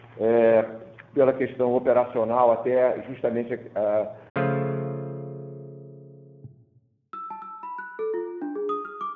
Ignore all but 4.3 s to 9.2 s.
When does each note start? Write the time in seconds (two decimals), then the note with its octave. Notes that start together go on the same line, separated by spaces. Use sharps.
4.36 C#3 F3 A3 F4
7.13 E6
7.30 A5
7.42 E6
7.63 B5
7.78 F#6
7.99 A4
8.14 F4
8.42 D4
8.56 G#4
8.69 D#6
8.85 F6
9.01 D6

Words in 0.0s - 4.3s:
é, pela questão operacional, até justamente a,